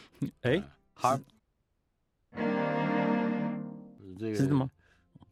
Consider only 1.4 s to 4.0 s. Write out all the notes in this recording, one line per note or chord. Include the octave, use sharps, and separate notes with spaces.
D#3 G3 A#3 C4 D4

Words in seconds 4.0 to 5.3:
这个是的吗？